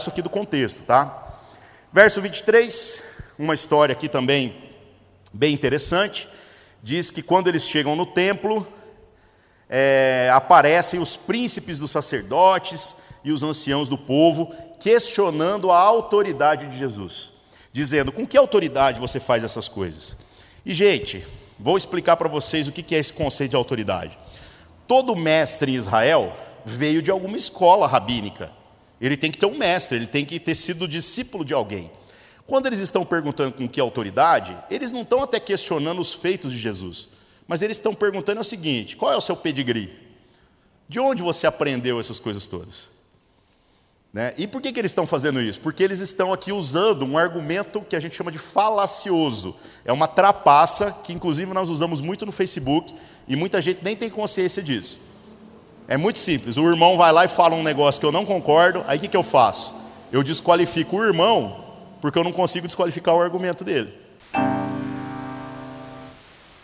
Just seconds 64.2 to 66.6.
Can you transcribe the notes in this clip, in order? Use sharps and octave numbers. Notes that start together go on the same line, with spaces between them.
G#1 C3 D4 G5 E7